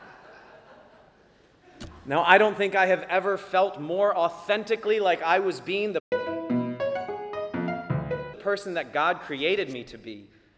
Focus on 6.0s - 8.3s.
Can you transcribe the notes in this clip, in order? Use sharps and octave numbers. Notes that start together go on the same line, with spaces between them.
B4
E4
B2
C#5
F#5
G#4
D#5
F2
F5
D2
B4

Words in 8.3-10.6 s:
person that God created me to be